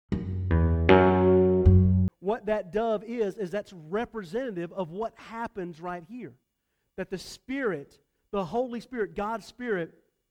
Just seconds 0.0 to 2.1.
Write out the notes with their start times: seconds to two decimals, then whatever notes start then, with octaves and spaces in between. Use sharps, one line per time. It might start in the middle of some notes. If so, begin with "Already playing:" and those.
0.12 F#2
0.50 E2
0.89 F#2
1.66 F#2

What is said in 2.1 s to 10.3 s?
What that dove is, is that's representative of what happens right here. That the Spirit, the Holy Spirit, God's Spirit,